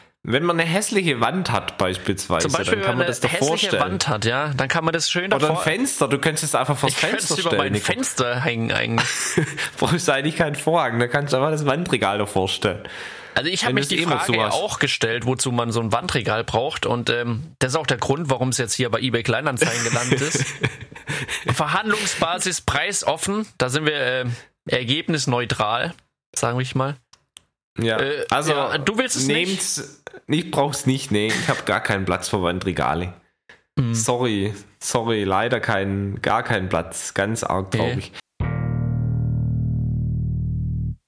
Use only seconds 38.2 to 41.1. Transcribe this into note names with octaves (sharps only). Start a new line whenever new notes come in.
D#1 A#2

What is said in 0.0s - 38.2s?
wenn man eine hässliche Wand hat beispielsweise, Zum Beispiel, dann wenn kann man man eine das doch hässliche vorstellen. Wand hat, ja, dann kann man das schön Oder ein davor... Fenster, du könntest es einfach ich könnte Fenster es über stellen. mein. Fenster hängen eigentlich. Brauchst du eigentlich keinen Vorhang, da kannst du einfach das Wandregal davor stellen. Also ich habe mich die eh Frage hast. auch gestellt, wozu man so ein Wandregal braucht und ähm, das ist auch der Grund, warum es jetzt hier bei eBay Kleinanzeigen gelandet ist. Verhandlungsbasis preisoffen, da sind wir äh, ergebnisneutral, sagen wir mal. Ja, Äh, also ja, du willst es nehmt's, Ich brauch's nicht, nee, ich habe gar keinen Platz für Wandregale. Hm. Sorry, sorry, leider kein, gar keinen Platz, ganz arg traurig.